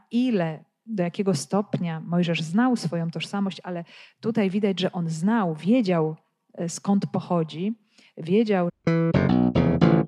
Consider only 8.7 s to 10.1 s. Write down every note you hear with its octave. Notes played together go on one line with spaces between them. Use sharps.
E3
F#1 F2 C3
B1
F1 E2 C#3
A1 D3 E3 F3